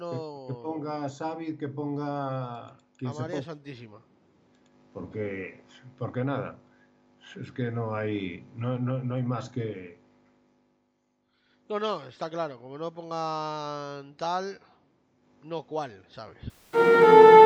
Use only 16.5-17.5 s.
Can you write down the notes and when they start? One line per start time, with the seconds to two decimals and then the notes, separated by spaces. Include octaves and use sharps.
16.75 A#4
17.05 A4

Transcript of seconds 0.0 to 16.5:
no- que, que ponga Xavi, que ponga a María ponga. Santísima. porque porque nada es que no hay no, no, no hay más que No, no, está claro. Como no pongan tal, no cual, ¿sabes?